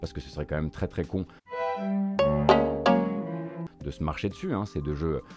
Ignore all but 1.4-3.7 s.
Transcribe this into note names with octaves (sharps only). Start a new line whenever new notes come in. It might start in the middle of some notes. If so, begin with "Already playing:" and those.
B4 E5 G5
G3
D2 C#5
G#3 A#3 C#4
F#3 G#3 A#3 C#4 C#5
E3 F3